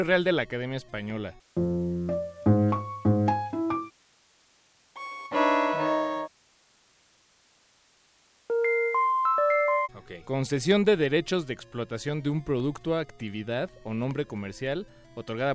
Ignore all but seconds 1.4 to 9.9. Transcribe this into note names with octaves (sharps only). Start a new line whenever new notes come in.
F2
D5
G#2
C#6
G#2
G#5
E4
D6
C#6
D4 D#4 B4 C#5 E5
D#3 D#4 C#5
A#4
C7
C6
E6
D5
C7
C6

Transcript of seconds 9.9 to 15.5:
Ok. Concesión de derechos de explotación de un producto, actividad o nombre comercial otorgada